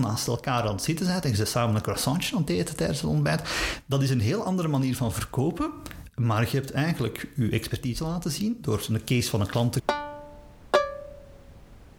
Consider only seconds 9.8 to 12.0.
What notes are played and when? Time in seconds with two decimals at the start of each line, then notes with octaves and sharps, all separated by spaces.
9.89 D4
10.74 C#5 D5